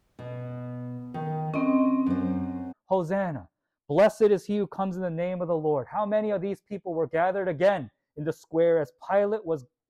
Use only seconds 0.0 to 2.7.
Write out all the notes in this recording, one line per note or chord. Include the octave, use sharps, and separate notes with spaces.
B2
D#3
C4 C#4 D#5
F#2 C5